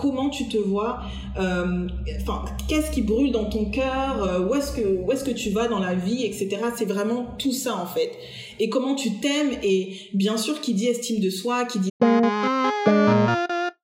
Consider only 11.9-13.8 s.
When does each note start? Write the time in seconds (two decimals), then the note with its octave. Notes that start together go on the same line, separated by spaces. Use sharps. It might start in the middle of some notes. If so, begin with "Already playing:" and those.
12.01 G#3 A#3
12.23 G#3
12.43 C4
12.64 G#4
12.86 G#3 D4
13.07 A#2
13.28 F4
13.49 F4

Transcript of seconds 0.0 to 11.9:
comment tu te vois, euh, enfin qu'est-ce qui brûle dans ton cœur, euh, où est-ce que où est-ce que tu vas dans la vie, etc. C'est vraiment tout ça en fait. Et comment tu t'aimes et bien sûr qui dit estime de soi, qui dit